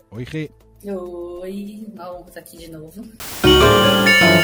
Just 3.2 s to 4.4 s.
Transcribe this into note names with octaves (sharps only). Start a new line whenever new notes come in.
C#2 D#4 F#4 F6 F#7
A2 G3 A#3 D4 G#4 C5 D5 D6
C#4
A6 C#7 F7
F#2 D3 E3 F3 F4